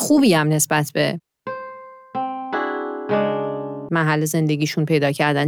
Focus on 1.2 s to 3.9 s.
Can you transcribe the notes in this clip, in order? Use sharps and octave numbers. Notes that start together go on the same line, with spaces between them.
C5
C4
D4 E4 F#4 G#4
C#3 G#3 D4